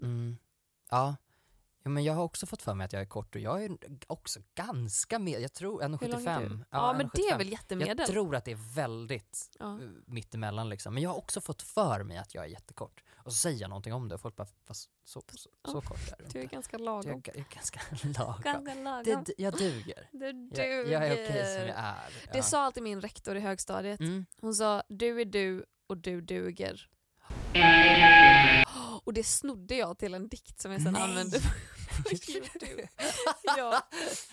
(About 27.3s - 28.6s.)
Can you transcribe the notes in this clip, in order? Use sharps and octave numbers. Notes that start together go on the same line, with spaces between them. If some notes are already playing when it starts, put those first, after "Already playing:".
F3
E3 G#5
F3
F3
E3 G#5
C#3
C3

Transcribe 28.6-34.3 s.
Och det snodde jag till en dikt som jag sen Nej. använde YouTube. ja.